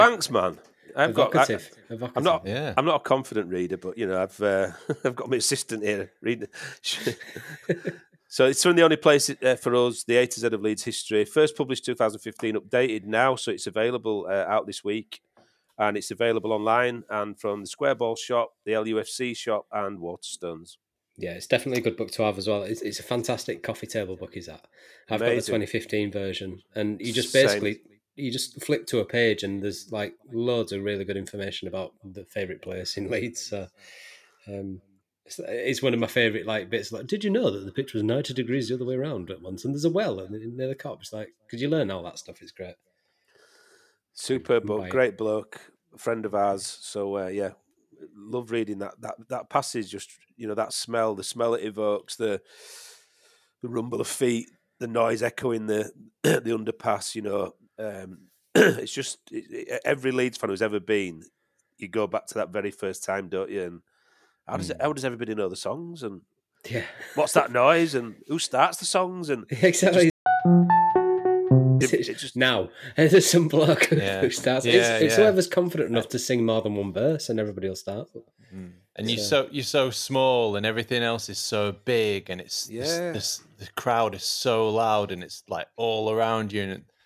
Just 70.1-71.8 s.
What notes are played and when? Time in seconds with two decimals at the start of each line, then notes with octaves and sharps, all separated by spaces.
70.26 F#5
70.45 F3
70.70 A5
70.96 F#4
71.25 F#4
71.51 C3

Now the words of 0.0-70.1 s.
thanks, man. I've got. I, Evocative. Evocative. I'm not. Yeah. I'm not a confident reader, but you know, I've uh, I've got my assistant here reading. so it's from the only place uh, for us, the A to Z of Leeds history. First published 2015, updated now, so it's available uh, out this week. And it's available online and from the Square Ball shop, the LUFC shop, and Waterstones. Yeah, it's definitely a good book to have as well. It's, it's a fantastic coffee table book. Is that? I've Amazing. got the 2015 version, and you just Same. basically you just flip to a page, and there's like loads of really good information about the favourite place in Leeds. So, um, it's, one of my favourite like bits. Like, did you know that the pitch was 90 degrees the other way around at once, and there's a well and near the Kop? It's like, could you learn all that stuff? It's great. Superb book, great bloke, friend of ours. So uh, yeah, love reading that that that passage. Just you know that smell, the smell it evokes, the the rumble of feet, the noise echoing the the underpass. You know, um, it's just it, every Leeds fan who's ever been, you go back to that very first time, don't you? And how does how does everybody know the songs and Yeah, what's that noise and who starts the songs and exactly.